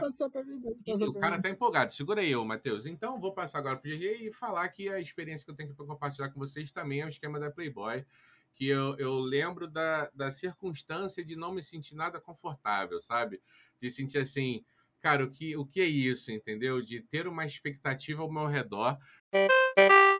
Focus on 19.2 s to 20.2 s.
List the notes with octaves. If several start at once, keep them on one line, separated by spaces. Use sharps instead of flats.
G3
C5
G3
G4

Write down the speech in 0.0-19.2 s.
passar para mim. Passar o cara tá empolgado. Segura aí, Matheus. Então, vou passar agora para o GG e falar que a experiência que eu tenho para compartilhar com vocês também é o esquema da Playboy que eu, eu lembro da, da circunstância de não me sentir nada confortável, sabe? De sentir assim, cara, o que, o que é isso, entendeu? De ter uma expectativa ao meu redor